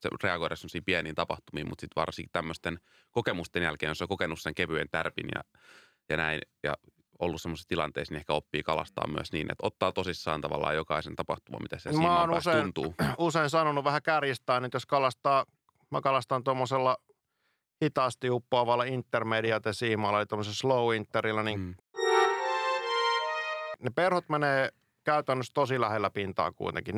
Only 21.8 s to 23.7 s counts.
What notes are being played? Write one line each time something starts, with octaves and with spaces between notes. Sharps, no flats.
F#4 G4 A4 A#4 A#6
C5 A5
A#4 C6
D#5